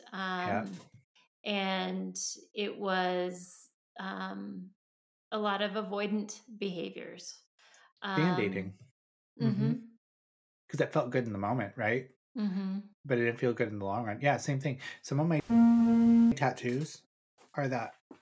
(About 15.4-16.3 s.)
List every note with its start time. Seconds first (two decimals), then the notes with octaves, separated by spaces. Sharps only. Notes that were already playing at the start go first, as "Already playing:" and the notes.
15.50 A#3
15.82 A#3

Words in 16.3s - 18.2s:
tattoos are that